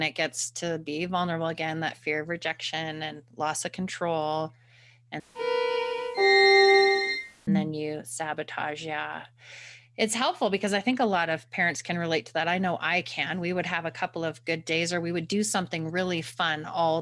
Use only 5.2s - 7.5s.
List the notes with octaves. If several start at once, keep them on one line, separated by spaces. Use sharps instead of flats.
A#4 B4
G4 A#6 C7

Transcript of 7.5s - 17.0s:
mm-hmm. then you sabotage. Yeah it's helpful because I think a lot of parents can relate to that. I know I can. We would have a couple of good days or we would do something really fun all